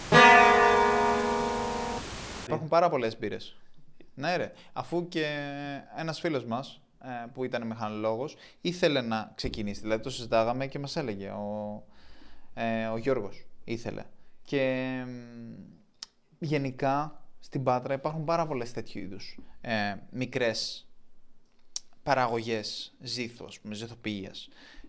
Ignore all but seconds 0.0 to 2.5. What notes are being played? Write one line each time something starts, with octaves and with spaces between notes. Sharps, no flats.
G#3 A#3 B3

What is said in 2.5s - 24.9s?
Υπάρχουν πάρα πολλές μπύρες. Ναι, ρε. Αφού και ένας φίλος μας ε, που ήταν μηχανολόγος ήθελε να ξεκινήσει. Δηλαδή το συζητάγαμε και μας έλεγε ο, ε, ο Γιώργος ήθελε. Και γενικά στην Πάτρα υπάρχουν πάρα πολλές τέτοιου είδους ε, μικρές παραγωγές ζήθος, με ζηθοποιίας